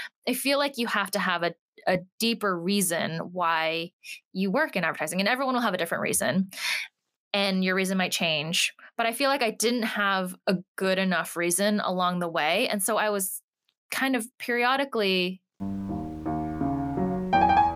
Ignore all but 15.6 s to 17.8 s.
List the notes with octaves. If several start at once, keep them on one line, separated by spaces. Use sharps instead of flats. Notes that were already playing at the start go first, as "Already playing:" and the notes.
Already playing: G2
D#2
D#2
C#3
F#3
E2 G5
G#5
G5
G#5